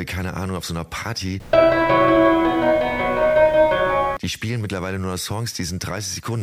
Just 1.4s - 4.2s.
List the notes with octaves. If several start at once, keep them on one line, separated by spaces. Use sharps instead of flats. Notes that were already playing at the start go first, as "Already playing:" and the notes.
E4 E5
E4
F#3
E4
F#3
B3
D#4
B3
F#3
D#4
D#4
D#4
F#3
C#4